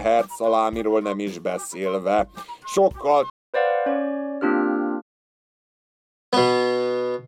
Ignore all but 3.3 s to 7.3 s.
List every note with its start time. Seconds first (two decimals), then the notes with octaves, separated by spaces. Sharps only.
3.54 B4 C5 D5 F5 F#5
3.86 C#4 C#5 D5
4.41 A#3 C4 D4 F4 G4 F6
6.33 B2 B3